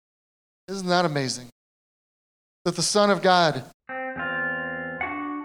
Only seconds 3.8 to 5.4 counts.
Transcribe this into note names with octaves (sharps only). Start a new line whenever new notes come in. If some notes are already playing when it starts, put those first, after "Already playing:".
C4
E2 C4 F4
D4 F#4 F#5